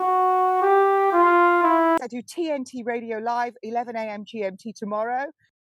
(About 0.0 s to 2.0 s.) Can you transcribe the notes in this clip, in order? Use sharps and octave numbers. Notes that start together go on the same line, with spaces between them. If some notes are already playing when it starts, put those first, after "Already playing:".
Already playing: F#4
G4
F4
E4